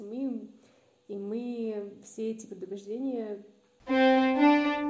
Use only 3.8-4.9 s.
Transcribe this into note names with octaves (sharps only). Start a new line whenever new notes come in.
C4
D4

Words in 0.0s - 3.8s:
Мы, и мы все эти предубеждения,